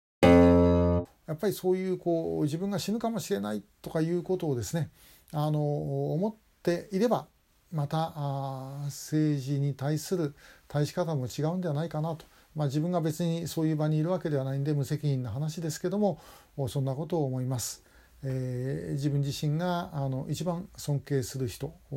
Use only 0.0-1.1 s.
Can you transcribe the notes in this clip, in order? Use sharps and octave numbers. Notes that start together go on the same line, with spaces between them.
F2